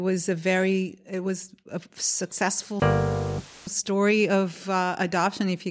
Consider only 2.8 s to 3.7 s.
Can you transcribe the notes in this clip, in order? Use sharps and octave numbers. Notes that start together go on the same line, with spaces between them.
G1 A#3 D5